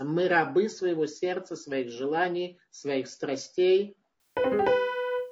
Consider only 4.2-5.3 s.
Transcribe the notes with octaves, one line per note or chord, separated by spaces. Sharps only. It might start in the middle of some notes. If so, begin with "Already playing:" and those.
B4
C4
G#3
G4
B4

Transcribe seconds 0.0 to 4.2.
Мы рабы своего сердца, своих желаний, своих страстей